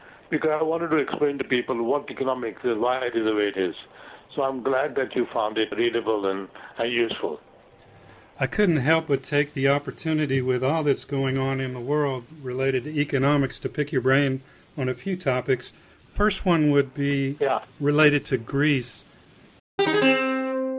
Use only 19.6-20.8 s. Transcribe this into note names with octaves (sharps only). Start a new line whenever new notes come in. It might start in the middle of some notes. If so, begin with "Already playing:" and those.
G4
D#4
G#4
C4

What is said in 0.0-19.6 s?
because I wanted to explain to people what economics is, why it is the way it is. So I'm glad that you found it readable and, and useful. I couldn't help but take the opportunity with all that's going on in the world related to economics to pick your brain on a few topics. First one would be yeah. related to Greece.